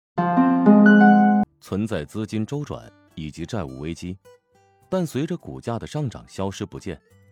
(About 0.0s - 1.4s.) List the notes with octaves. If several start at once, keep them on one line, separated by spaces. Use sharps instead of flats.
F3
C4
G#3
F#6
F#5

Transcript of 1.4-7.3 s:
存在资金周转以及债务危机，但随着股价的上涨消失不见。